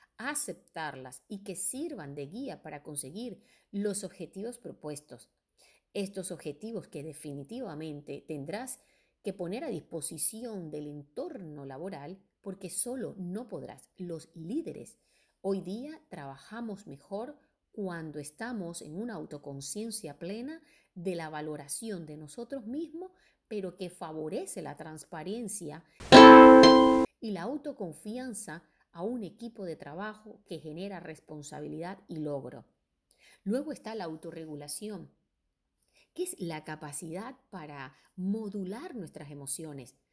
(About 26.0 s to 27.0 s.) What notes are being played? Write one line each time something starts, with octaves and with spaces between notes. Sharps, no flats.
C4 E4 A4
C6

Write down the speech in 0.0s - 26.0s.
aceptarlas y que sirvan de guía para conseguir los objetivos propuestos. Estos objetivos que definitivamente tendrás que poner a disposición del entorno laboral porque solo no podrás. Los líderes hoy día trabajamos mejor cuando estamos en una autoconciencia plena de la valoración de nosotros mismos, pero que favorece la transparencia